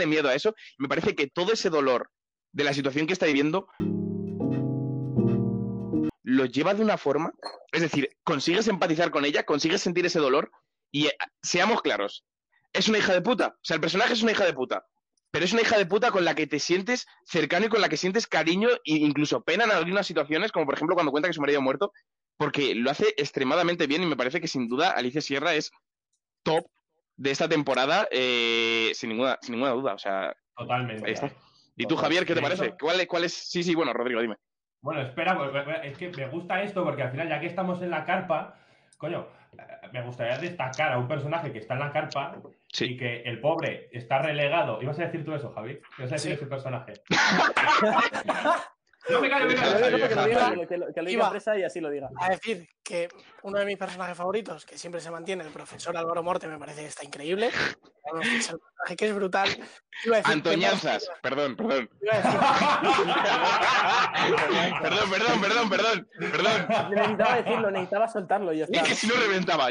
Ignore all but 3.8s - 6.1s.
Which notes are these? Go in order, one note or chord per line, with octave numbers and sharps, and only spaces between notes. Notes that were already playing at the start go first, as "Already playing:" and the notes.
Already playing: G#2 F3 G#3 D#4 G4
C3 D#3 A#3 C#4
C2 A#2 G3 A#3 F4
D#3 A#3 D#4